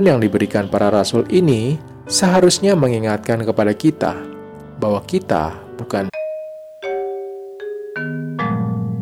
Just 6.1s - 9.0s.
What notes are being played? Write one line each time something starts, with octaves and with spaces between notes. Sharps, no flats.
D#5
G4 C#5 F#5
G#4
D#3 B3
G2 A#2 F3 F#3 G#3 A3